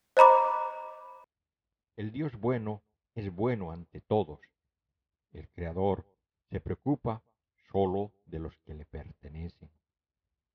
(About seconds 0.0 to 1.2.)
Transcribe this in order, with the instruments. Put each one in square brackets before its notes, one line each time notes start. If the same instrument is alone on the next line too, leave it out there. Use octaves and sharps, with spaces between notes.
[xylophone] C5 D#5 A#5 B5 D6